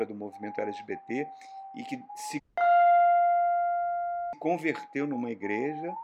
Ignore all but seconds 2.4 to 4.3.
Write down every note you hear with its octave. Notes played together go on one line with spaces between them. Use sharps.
F5 F6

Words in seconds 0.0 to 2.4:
do movimento LGBT e que se